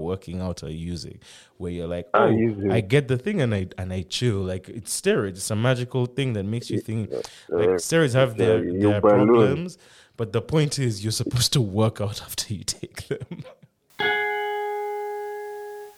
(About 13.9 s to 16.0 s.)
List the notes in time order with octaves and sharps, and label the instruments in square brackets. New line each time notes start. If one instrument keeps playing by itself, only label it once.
[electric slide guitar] G#4 F#5